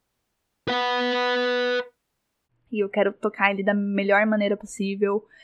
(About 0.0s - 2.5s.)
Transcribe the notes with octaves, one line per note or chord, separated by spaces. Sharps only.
B4 F#5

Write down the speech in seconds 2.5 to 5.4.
E eu quero tocar ele da melhor maneira possível,